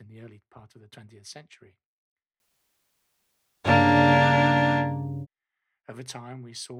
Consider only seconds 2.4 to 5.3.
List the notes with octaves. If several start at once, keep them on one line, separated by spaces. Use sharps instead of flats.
G2 C#3 A#3 D4